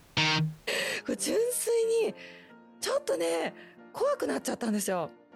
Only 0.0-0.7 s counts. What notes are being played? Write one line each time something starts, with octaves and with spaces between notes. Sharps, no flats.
D#3